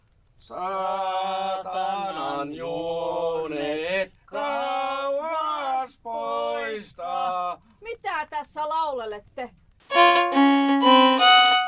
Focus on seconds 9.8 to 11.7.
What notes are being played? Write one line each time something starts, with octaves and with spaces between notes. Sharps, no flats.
F4 C#5
C#4
C4 B5
F#5 D#6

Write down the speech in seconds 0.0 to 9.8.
Saatanan juone kauas poistaa. Mitä tässä laulelette?